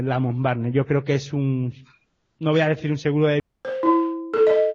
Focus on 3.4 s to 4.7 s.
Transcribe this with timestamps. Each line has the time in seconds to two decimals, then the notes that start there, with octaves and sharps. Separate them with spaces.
3.65 C5
3.83 E4
4.34 A4
4.47 D#5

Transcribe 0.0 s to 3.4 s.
Lamont Barnes. Yo creo que es un, no voy a decir un seguro de